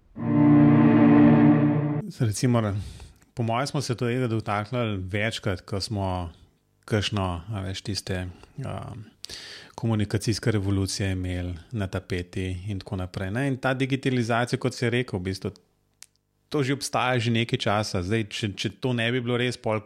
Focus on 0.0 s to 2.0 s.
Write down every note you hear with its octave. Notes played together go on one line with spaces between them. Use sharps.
A#2 D3 D#3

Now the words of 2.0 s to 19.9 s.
recimo, po mojem, smo se tega dotaknili večkrat, ko smo kakšno, veš, tiste um, komunikacijske revolucije imeli na tapeti in tako naprej. Ne? In ta digitalizacija, kot si rekel, v bistvu. To že obstaja že nekaj časa, zdaj, če, če to ne bi bilo res, pol